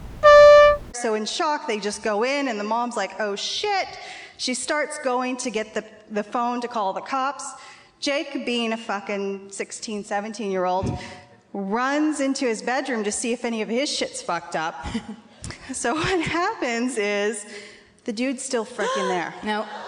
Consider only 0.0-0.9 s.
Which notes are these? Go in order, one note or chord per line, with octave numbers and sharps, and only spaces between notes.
D5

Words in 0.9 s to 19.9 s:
So, in shock, they just go in, and the mom's like, oh shit. She starts going to get the, the phone to call the cops. Jake, being a fucking 16, 17 year old, runs into his bedroom to see if any of his shit's fucked up. so, what happens is the dude's still freaking there. No,